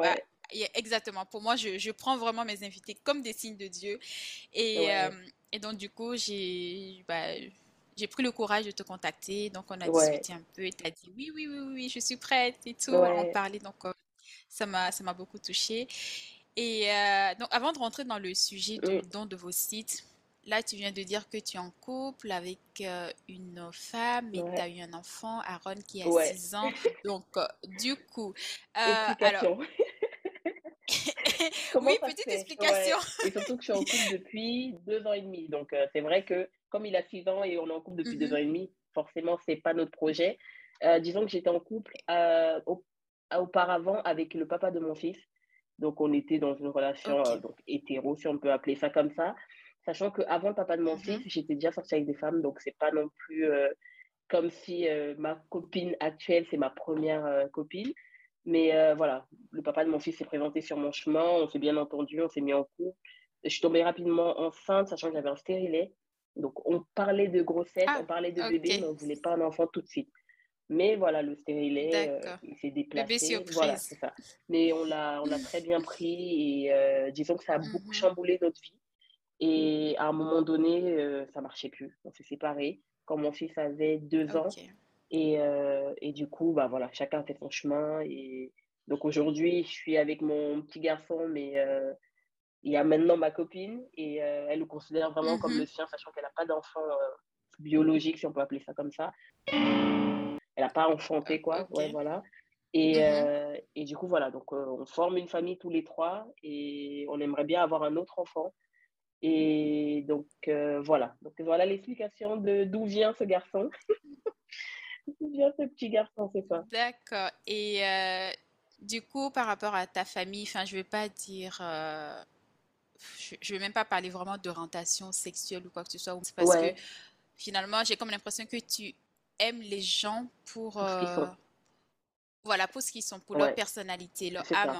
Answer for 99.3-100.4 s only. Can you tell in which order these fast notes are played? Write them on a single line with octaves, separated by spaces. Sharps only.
C#5 D4 A#3 G#3 A4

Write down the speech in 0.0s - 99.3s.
Ouais, Et Exactement. Pour moi, je, je prends vraiment mes invités comme des signes de Dieu. Et, euh, et donc, du coup, j'ai bah, j'ai pris le courage de te contacter. Donc, on a discuté un peu et tu as dit oui, oui, oui, oui, je suis prête et tout. On parlait. Donc, euh, ça m'a, ça m'a beaucoup touchée. Et euh, donc, avant de rentrer dans le sujet du Mm, don de vos sites, là, tu viens de dire que tu es en couple avec euh, une femme et tu as eu un enfant, Aaron, qui a ouais. 6 ans. Donc, euh, du coup, euh, alors, Explication. Comment oui, petite fait? explication. Ouais. Et surtout que je suis en couple depuis deux ans et demi. Donc, euh, c'est vrai que comme il a six ans et on est en couple depuis deux ans Mhm. et demi, forcément, c'est pas notre projet. Disons que j'étais en couple auparavant avec le papa de mon fils. Donc, on était dans une relation Ok. euh, donc hétéro, si on peut appeler ça comme ça. Sachant qu'avant le papa de mon fils, Mhm. j'étais déjà sortie avec des femmes. Donc, c'est pas non plus euh, comme si euh, ma copine actuelle, c'est ma première euh, copine. Mais voilà, le papa de mon fils s'est présenté sur mon chemin, on s'est bien entendu, on s'est mis en couple. Je suis tombée rapidement enceinte, sachant que j'avais un stérilet. Donc, on parlait de grossesse, on Ah, parlait de bébé, mais on ne voulait pas un enfant tout de suite. Mais voilà, le stérilet, euh, il s'est Bébé déplacé. Voilà, surprise. c'est ça. Mais on l'a, on l'a très bien pris et euh, disons que ça a beaucoup Mhm. chamboulé notre vie. Et à un moment donné, euh, ça marchait plus. On s'est séparés quand mon fils avait deux ans. Et, euh, et du coup, bah voilà, chacun fait son chemin. Et donc aujourd'hui, je suis avec mon petit garçon, mais euh, il y a maintenant ma copine et euh, elle le considère vraiment comme le Mhm. sien, sachant qu'elle n'a pas d'enfant biologique, si on peut appeler ça comme ça.